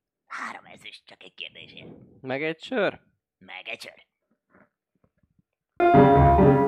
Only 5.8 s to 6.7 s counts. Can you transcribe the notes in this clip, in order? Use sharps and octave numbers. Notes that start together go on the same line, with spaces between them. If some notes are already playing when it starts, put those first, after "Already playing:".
Already playing: F4
C#3 G3
C#2
C#3 G3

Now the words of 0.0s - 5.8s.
Három ezüst, csak egy kérdésért. Meg egy sör. Meg egy sör.